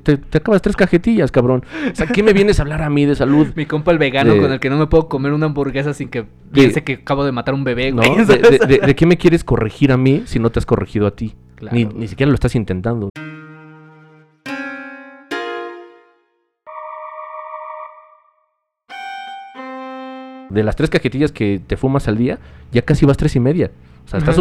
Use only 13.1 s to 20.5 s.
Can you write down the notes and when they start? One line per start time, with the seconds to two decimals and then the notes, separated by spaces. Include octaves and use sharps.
13.16 D#3
14.46 C4 C#4
15.31 F4 G#4 A#4 F5
16.67 D#5 A#5 B5 C#6 D6
18.90 F#5 G5
19.55 C4